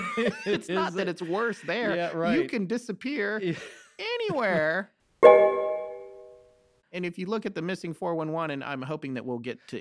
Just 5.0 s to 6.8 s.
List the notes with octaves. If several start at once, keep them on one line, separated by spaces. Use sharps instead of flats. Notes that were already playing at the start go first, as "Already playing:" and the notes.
G4 B4 D#5 G#5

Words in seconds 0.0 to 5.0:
it's not that it's worse there. Yeah, right. You can disappear anywhere.